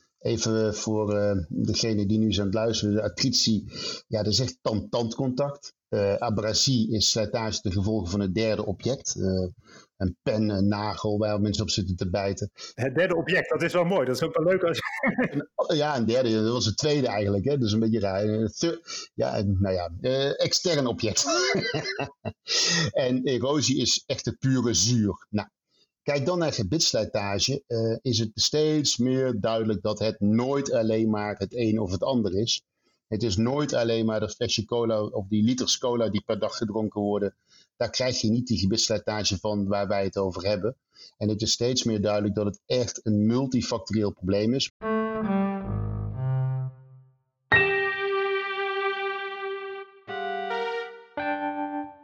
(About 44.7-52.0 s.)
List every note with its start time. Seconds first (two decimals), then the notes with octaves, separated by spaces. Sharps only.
44.83 A3
45.25 G3
45.65 G#1
46.16 C3
47.52 G4 A#6 E7
50.07 G3 F4 G4 G#4 F#5
50.50 A#4
51.17 D4 G5 A5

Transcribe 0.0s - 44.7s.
Even voor uh, degene die nu zijn aan het luisteren, de attritie, ja, dat is echt tand-tandcontact. Uh, abrasie is slijtage de gevolgen van het derde object. Uh, een pen, een nagel waar mensen op zitten te bijten. Het derde object, dat is wel mooi. Dat is ook wel leuk als Ja, een derde, dat was het tweede eigenlijk. Hè? Dat is een beetje raar. Ja, nou ja, uh, extern object. en erosie is echt de pure zuur. Nou, Kijk dan naar gebitsslijtage, uh, is het steeds meer duidelijk dat het nooit alleen maar het een of het ander is. Het is nooit alleen maar dat flesje cola of die liters cola die per dag gedronken worden. Daar krijg je niet die gebitsslijtage van waar wij het over hebben. En het is steeds meer duidelijk dat het echt een multifactorieel probleem is.